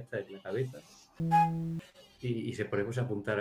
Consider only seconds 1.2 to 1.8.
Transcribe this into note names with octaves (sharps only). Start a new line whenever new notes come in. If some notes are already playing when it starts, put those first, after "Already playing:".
Already playing: E3
G#5